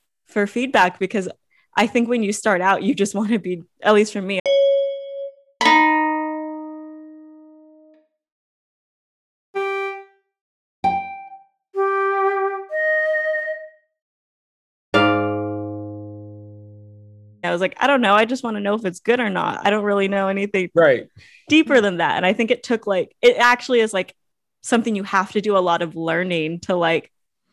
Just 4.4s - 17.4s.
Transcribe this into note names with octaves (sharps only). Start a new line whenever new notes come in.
C#5
D#4 B5
G4
G5
G4
D#5
G#2 D5 F5